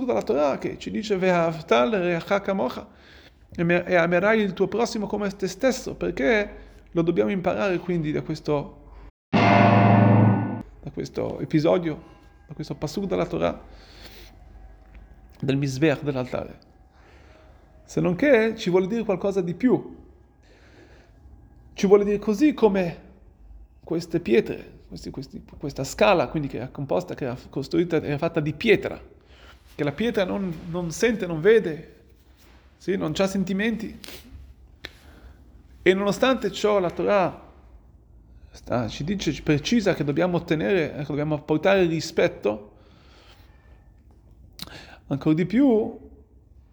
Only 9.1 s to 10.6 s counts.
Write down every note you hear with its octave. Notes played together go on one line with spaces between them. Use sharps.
A2 G3 B3 D4 F5